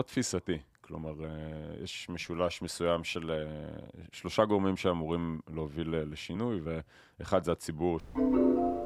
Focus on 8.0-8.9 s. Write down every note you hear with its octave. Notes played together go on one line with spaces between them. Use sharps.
C4 D4 A4 B4 E5
C4 F4 F#4 G#4 D5
F5